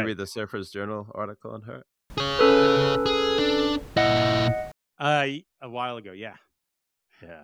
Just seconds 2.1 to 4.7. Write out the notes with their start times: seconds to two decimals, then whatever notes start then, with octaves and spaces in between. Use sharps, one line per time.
2.18 G#4 C#5
2.39 C#4 A4 B4
3.06 G#4
3.39 D4
3.97 A#2 E4 D#5 F#5